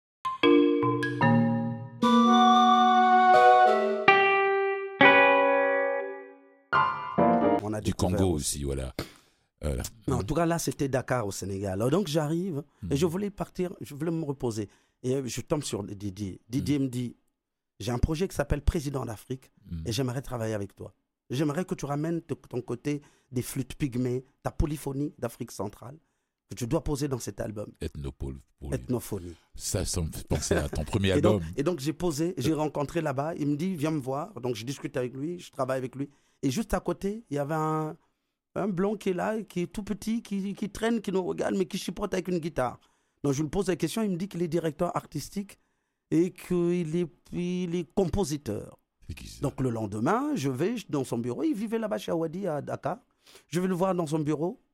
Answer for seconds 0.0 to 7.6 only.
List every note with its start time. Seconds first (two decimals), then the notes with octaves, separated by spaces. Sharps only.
0.25 C6
0.43 D4 F4 A#4
0.83 B2
1.03 G#6
1.21 A#2 D#3 A#3
2.03 A#3 B4 D6
2.24 F#4
3.34 B4 D#5
3.67 A3 G4
4.08 G4
5.01 C#4 G4 B4
6.73 A5 B5 C6 D6 D#6 F6
7.18 F3 A#3 B3 E4 B4 D5
7.41 D4 D#4 G#4 A#4 F5